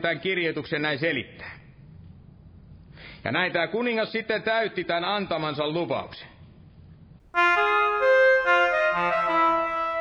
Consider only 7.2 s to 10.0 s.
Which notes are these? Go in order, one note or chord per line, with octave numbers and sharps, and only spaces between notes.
F4
G#4
C5
F4
D#5
F3
E5
E4
E5